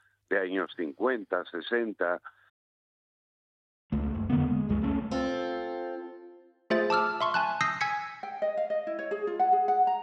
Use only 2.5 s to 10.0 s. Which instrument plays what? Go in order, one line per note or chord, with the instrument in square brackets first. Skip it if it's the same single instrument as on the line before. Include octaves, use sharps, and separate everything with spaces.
[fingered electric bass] C#2 A3
F#1
E2 D3 A#3 B3
G#3
F#1 C#2 G#3
C#2 A3 C#4
[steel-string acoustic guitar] C4 F4 A4
[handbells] A3 F4 G#4 C5 E5 A6
A5 D6 E6 F6
E5 C6 C#6
G#5 A5 F#6
D#6 E6 G6 A#6 C7
G#5 E6 G#6 B6 C#7
[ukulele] G5
D#5
F5
D#5
E4
C#5
G#4
F4
F#5
G#4
F#5
A#5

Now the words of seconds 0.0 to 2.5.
de años 50, 60